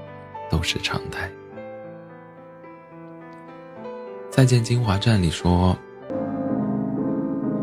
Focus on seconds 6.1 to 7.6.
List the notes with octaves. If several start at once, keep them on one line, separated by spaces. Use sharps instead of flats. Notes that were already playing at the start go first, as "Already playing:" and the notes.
Already playing: G#1 F#2 D#3 A3 C4
C#2 C3 D#3 G#3
F#2 E3 A3 C4
C3 D#3 G#3 C4 D#4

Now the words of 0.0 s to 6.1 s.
都是常态。再见金华站里说，